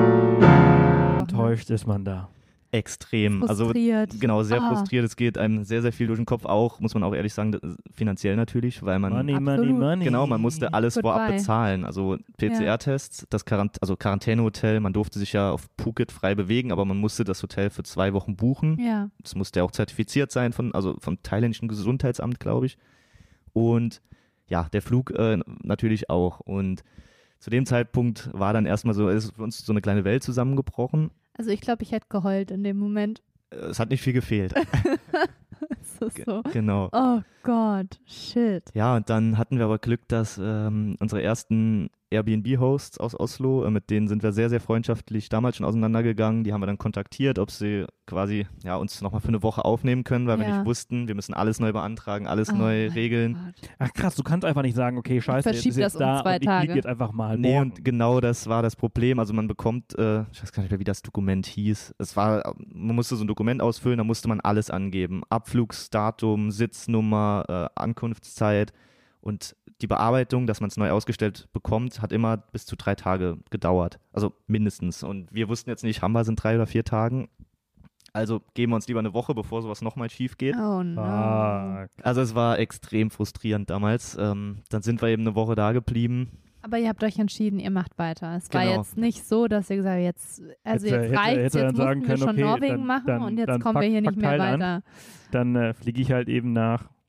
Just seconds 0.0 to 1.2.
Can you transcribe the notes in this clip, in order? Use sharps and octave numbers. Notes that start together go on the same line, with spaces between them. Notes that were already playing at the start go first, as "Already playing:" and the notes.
Already playing: A#2 F#3 A3
E2 C#3 F3 G#3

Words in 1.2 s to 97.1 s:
enttäuscht ist man da? Extrem. Frustriert. Also genau, sehr Ah. frustriert. Es geht einem sehr, sehr viel durch den Kopf auch, muss man auch ehrlich sagen, finanziell natürlich, weil man Money, money, Absolut. money. Genau, man musste alles vorab Goodbye. bezahlen. Also PCR-Tests, das Quarant also Quarantänehotel, man durfte sich ja auf Phuket frei bewegen, aber man musste das Hotel für zwei Wochen buchen. Ja. Es musste ja auch zertifiziert sein von, also vom thailändischen Gesundheitsamt, glaube ich. Und ja, der Flug äh, natürlich auch. Und zu dem Zeitpunkt war dann erstmal so, ist für uns so eine kleine Welt zusammengebrochen. Also ich glaube, ich hätte geheult in dem Moment. Es hat nicht viel gefehlt. So. genau. Oh Gott, shit. Ja, und dann hatten wir aber Glück, dass ähm, unsere ersten Airbnb-Hosts aus Oslo, äh, mit denen sind wir sehr, sehr freundschaftlich damals schon auseinandergegangen. Die haben wir dann kontaktiert, ob sie quasi ja, uns nochmal für eine Woche aufnehmen können, weil wir Ja. nicht wussten, wir müssen alles neu beantragen, alles Oh neu regeln. Gott. Ach krass, du kannst einfach nicht sagen, okay, scheiße, jetzt verschieb ist jetzt das um da zwei und ich Tage. jetzt einfach mal Nee, morgen. und genau das war das Problem. Also man bekommt, äh, ich weiß gar nicht mehr, wie das Dokument hieß. Es war, man musste so ein Dokument ausfüllen, da musste man alles angeben. Abflugsdatum, Sitznummer, äh, Ankunftszeit und die Bearbeitung, dass man es neu ausgestellt bekommt, hat immer bis zu drei Tage gedauert. Also mindestens. Und wir wussten jetzt nicht, haben wir es in drei oder vier Tagen. Also geben wir uns lieber eine Woche, bevor sowas nochmal schief geht. Oh no. Fuck. Also es war extrem frustrierend damals. Ähm, dann sind wir eben eine Woche da geblieben. Aber ihr habt euch entschieden, ihr macht weiter. Es war Genau. jetzt nicht so, dass ihr gesagt habt, jetzt, also Hätte- jetzt reicht's, jetzt mussten wir können, schon okay, Norwegen dann- machen dann- und jetzt kommen pack- wir hier nicht mehr weiter. Dann äh, fliege ich halt eben nach,